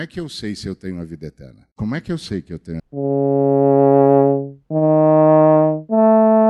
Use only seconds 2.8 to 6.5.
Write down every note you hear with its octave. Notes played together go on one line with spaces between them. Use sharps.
C#3
D#3
A3